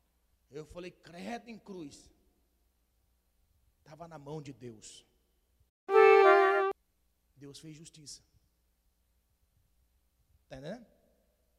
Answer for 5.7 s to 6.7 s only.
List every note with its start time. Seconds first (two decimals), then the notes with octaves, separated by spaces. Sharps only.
5.91 G4 A4
6.23 F4 D#5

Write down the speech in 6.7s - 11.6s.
Deus fez justiça. Está entendendo?